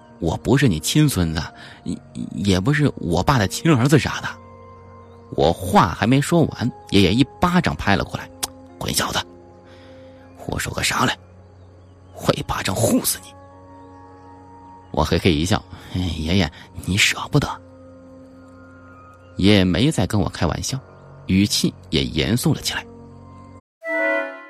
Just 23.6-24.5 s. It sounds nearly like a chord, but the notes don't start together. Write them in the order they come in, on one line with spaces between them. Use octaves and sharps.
E5 D#4 B4 C#4 F4